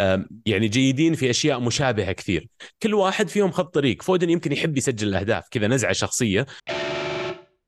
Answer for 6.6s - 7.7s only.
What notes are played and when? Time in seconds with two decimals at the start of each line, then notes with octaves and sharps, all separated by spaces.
6.69 F4 F#4 D5 E5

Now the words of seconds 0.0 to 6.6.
يعني جيدين في أشياء مشابهة كثير. كل واحد فيهم خط طريق. فودن يمكن يحب يسجل الأهداف كذا نزعة شخصية